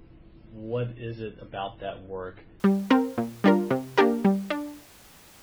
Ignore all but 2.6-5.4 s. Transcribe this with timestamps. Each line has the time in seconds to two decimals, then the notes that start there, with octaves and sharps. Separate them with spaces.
2.64 G3
2.90 C4 A#4
3.18 A#2
3.44 G3 D4 F4 A#4
3.71 C3
3.98 A#3 D4 G4 A#4
4.25 G3
4.50 D4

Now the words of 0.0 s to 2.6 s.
what is it about that work